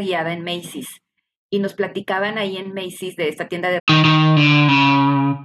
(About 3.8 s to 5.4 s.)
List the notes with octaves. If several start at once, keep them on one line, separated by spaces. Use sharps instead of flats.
D#3
D#3
D3
C#3